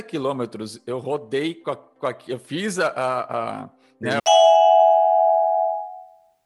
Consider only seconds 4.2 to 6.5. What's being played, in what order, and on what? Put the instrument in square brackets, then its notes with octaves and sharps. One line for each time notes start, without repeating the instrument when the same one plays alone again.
[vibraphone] E5 F#5 G#5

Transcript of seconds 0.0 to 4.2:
quilômetros. Eu rodei com a, com a, eu fiz a, a, a né,